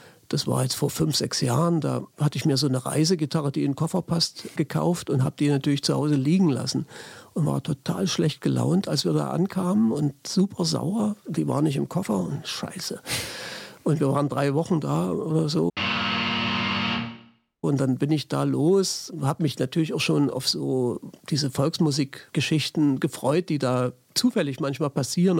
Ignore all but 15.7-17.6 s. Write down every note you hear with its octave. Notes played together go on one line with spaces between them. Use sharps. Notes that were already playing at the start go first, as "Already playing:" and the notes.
G2 A#2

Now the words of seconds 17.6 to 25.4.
Und dann bin ich da los, habe mich natürlich auch schon auf so diese Volksmusikgeschichten gefreut, die da zufällig manchmal passieren.